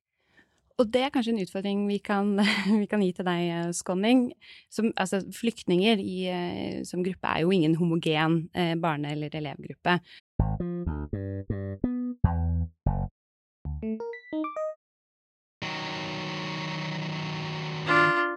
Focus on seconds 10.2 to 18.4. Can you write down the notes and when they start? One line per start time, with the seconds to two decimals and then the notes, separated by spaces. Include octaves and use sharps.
10.39 G#1
10.60 F3
10.86 D2
11.13 G2
11.50 G2
11.84 B3
12.24 E2
12.86 F#1
13.65 D2
13.83 A3
14.00 A#4
14.13 B6
14.33 D#4
14.44 D6
14.56 D#5
15.63 D#3 F#3
17.86 D4 F4